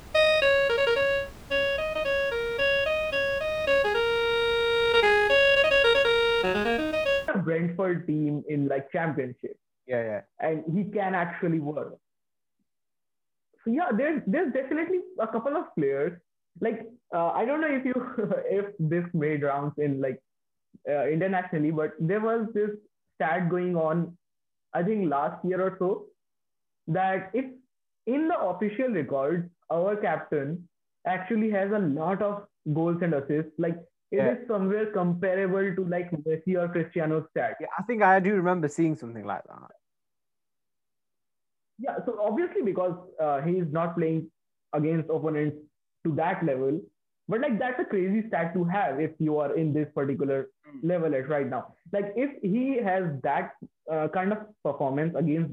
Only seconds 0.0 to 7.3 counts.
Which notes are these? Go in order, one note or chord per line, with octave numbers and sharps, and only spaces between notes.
D#5
C#5
A#4
C#5
A#4
C#5
C#5
D#5
D#5
C#5
A#4
C#5
D#5
C#5
D#5
C#5
G#4
A#4
A#4
G#4
C#5
C#5
D#5
C#5
A#4
C#5
A#4
F#3
G#3
A#3
D#4
D#5
C#5